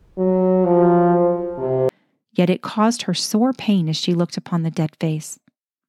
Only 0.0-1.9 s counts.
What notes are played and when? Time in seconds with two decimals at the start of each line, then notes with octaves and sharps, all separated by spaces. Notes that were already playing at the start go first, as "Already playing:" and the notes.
0.18 F#3
0.65 F3
1.58 C3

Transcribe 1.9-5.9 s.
yet it caused her sore pain as she looked upon the dead face.